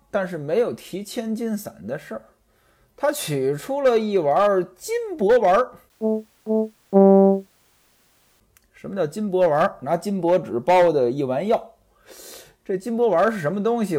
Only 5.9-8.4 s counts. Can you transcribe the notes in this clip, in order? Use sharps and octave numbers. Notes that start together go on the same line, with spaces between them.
A3
A3
G3